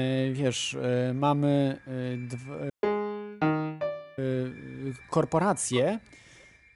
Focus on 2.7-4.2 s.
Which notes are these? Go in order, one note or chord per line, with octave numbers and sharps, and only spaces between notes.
G#3
D#3
D5